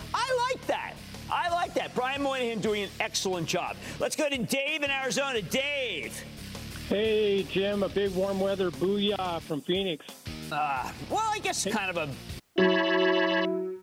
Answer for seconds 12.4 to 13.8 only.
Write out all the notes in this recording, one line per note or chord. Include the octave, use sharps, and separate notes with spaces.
F#3 E4 C#5 A5 B5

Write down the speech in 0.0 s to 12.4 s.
I like that. I like that. Brian Moynihan doing an excellent job. Let's go to Dave in Arizona. Dave. Hey, Jim, a big warm weather booyah from Phoenix. Uh, well, I guess kind of a,